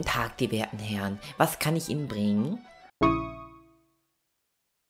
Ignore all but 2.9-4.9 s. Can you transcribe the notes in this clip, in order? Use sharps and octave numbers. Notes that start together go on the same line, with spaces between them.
A#1 C#3 E4 C#6 D#6